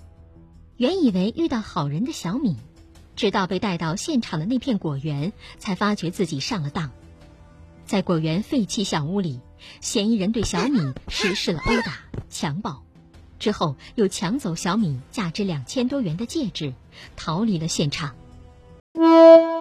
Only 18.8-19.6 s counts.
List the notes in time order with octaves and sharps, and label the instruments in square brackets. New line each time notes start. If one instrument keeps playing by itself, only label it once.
[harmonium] E4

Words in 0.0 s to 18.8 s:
原以为遇到好人的小敏。直到被带到现场的那片果园，才发觉自己上了当。在果园废弃小屋里，嫌疑人对小敏实施了殴打、强暴，之后又抢走小敏价值两千多元的戒指，逃离了现场。